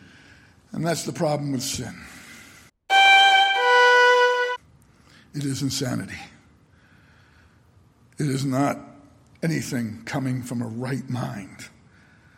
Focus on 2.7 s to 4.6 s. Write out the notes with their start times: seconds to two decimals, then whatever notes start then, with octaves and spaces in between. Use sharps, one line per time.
2.91 G5
3.58 B4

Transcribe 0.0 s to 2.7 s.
And that's the problem with sin.